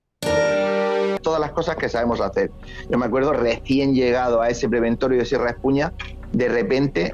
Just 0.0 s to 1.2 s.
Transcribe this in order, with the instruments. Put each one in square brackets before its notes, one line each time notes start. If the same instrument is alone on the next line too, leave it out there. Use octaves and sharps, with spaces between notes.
[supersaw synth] G3 [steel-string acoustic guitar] D4 A#4